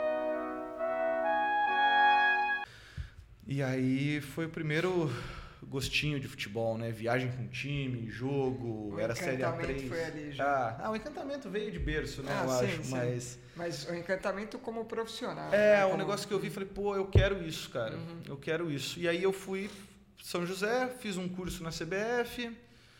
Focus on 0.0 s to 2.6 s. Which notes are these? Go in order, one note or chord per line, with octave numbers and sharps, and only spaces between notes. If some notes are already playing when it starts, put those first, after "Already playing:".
Already playing: B3 D#4 F#4 D#5
E5
B3 D#4 F#4 E5
G#5
A#3 C#4 F#4 G#5